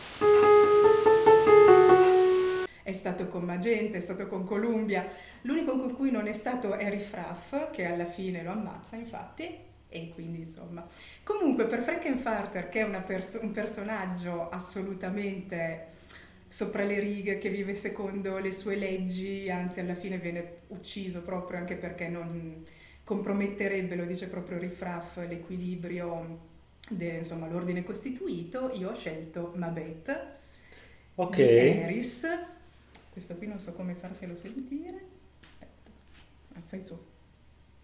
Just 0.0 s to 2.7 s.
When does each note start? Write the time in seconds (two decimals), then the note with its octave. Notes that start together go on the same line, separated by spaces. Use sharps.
0.21 G#4
0.43 G#4
0.64 G#4
0.84 A4
1.06 A4
1.26 A4
1.47 G#4
1.68 F#4
1.89 F#4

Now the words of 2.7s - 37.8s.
è stato con Magenta, è stato con Columbia, l'unico con cui non è stato è Riff Raff che alla fine lo ammazza infatti e quindi insomma comunque per Frankenfarter che è una pers- un personaggio assolutamente sopra le righe, che vive secondo le sue leggi, anzi alla fine viene ucciso proprio anche perché non comprometterebbe, lo dice proprio Rifraff, l'equilibrio, de, insomma l'ordine costituito, io ho scelto Mabet Ok. di Eris, questo qui non so come fartelo sentire, aspetta, ah, fai tu.